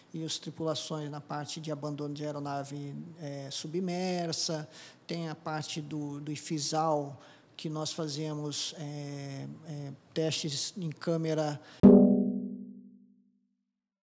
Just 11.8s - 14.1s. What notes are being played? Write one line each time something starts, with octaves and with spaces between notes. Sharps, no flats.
G3 G#3 B3